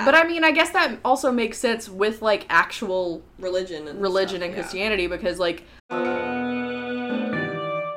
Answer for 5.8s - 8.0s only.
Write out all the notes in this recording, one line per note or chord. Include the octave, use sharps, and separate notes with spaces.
F3 B3 D#5 E6
E1 F#5 F6 C#7
A3 C4 D4
D#3 E3 G4 D5